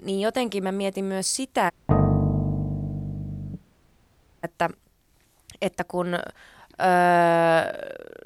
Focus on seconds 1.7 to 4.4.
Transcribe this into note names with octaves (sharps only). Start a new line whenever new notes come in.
G1 D#3 A3 D#5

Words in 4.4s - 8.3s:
että, että kun öö,